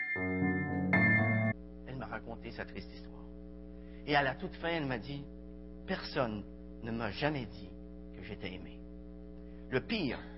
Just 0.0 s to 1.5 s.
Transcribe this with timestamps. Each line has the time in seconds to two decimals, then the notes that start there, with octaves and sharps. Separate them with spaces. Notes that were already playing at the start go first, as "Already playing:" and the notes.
Already playing: A6 C7
0.15 F#2
0.42 D3
0.67 F#1
0.93 A2 A6 C7
1.19 A2